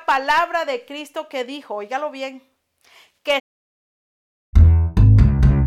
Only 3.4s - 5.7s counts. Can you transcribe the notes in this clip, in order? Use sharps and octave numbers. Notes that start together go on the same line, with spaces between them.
E2
G#1
C#2
C#2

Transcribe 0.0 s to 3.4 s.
palabra de Cristo que dijo, óigalo bien, que